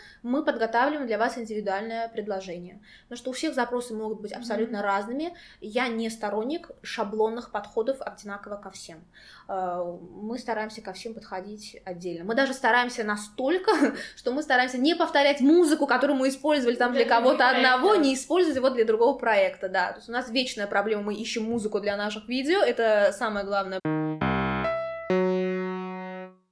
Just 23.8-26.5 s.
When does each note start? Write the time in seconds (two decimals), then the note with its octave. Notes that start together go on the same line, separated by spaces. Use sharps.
23.85 D#3
24.21 C2
24.64 E5
25.10 F#3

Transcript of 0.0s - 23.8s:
мы подготавливаем для вас индивидуальное предложение. Потому что у всех запросы могут быть абсолютно mm-hmm. разными. Я не сторонник шаблонных подходов одинаково ко всем. Мы стараемся ко всем подходить отдельно. Мы даже стараемся настолько, что мы стараемся не повторять музыку, которую мы использовали там для, для кого-то одного, не использовать его для другого проекта, да. То есть у нас вечная проблема, мы ищем музыку для наших видео, это самая главная